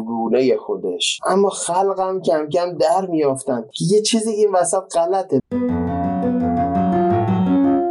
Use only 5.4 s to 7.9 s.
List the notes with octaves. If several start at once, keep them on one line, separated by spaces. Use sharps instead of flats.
B3
F2
C#3
F#3
B3
F2
C#3
F#3
F4
A2
F#3
C#4
F4